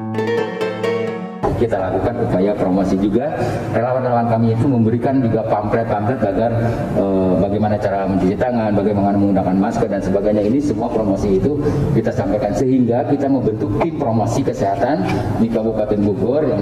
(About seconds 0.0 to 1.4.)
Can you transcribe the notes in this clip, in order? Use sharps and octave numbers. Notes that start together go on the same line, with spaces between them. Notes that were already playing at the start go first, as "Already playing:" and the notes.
Already playing: A2
A3 A4
A#4
F#3 A4 C5
A2 A4 C5
A3 A#4 C#5
F#3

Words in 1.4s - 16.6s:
kita lakukan upaya promosi juga. Relawan-relawan kami itu memberikan juga pamflet-pamflet agar e, bagaimana cara mencuci tangan bagaimana menggunakan masker dan sebagainya. Ini semua promosi itu kita sampaikan sehingga kita membentuk tim promosi kesehatan di Kabupaten Bogor yang